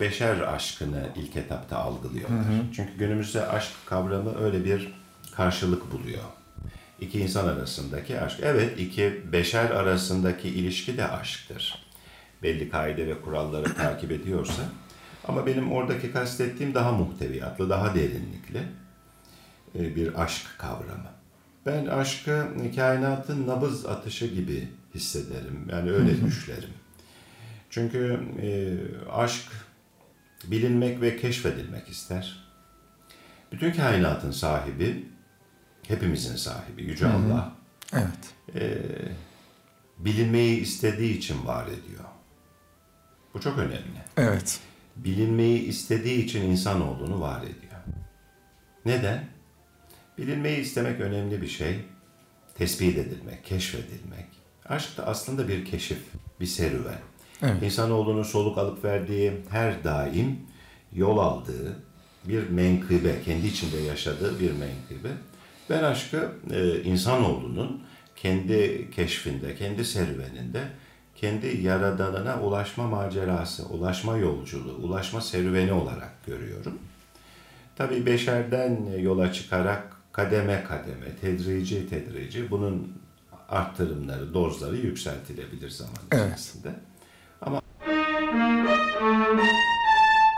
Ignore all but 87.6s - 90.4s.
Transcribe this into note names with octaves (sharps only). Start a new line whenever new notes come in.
D#4
A#3
D#5
A3
A#5
A5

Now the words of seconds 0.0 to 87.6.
beşer aşkını ilk etapta algılıyorlar. Çünkü günümüzde aşk kavramı öyle bir karşılık buluyor. İki insan arasındaki aşk. Evet iki beşer arasındaki ilişki de aşktır. Belli kaide ve kuralları takip ediyorsa. Ama benim oradaki kastettiğim daha muhteviyatlı, daha derinlikli e, bir aşk kavramı. Ben aşkı kainatın nabız atışı gibi hissederim. Yani öyle düşlerim. Çünkü e, aşk bilinmek ve keşfedilmek ister. Bütün kainatın sahibi, hepimizin sahibi Yüce Allah. Evet. e, bilinmeyi istediği için var ediyor. Bu çok önemli. Evet. Bilinmeyi istediği için insanoğlunu var ediyor. Neden? Bilinmeyi istemek önemli bir şey. Tespit edilmek, keşfedilmek. Aşk da aslında bir keşif, bir serüven. Evet. İnsanoğlunun soluk alıp verdiği her daim yol aldığı bir menkıbe, kendi içinde yaşadığı bir menkıbe. Ben aşkı e, insanoğlunun kendi keşfinde, kendi serüveninde, kendi yaradanına ulaşma macerası, ulaşma yolculuğu, ulaşma serüveni olarak görüyorum. Tabii beşerden yola çıkarak kademe kademe, tedrici tedrici bunun arttırımları, dozları yükseltilebilir zaman Evet. içerisinde. Ama